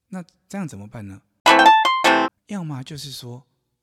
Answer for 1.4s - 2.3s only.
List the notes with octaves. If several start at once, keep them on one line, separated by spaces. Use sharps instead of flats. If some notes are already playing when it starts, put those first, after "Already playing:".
C3 E3 A3 C4 B5
G5
A5
C6
C3 E3 A3 C4